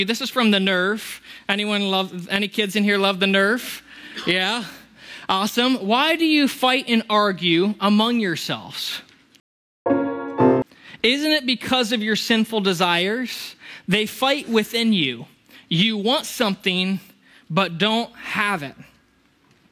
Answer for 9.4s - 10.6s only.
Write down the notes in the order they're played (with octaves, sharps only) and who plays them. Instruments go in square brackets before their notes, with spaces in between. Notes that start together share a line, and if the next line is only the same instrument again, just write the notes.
[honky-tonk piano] C#4 A#4 [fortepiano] F4 C#5
[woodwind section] C2 F3 [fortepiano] C3 A5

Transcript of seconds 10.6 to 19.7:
Isn't it because of your sinful desires? They fight within you. You want something, but don't have it.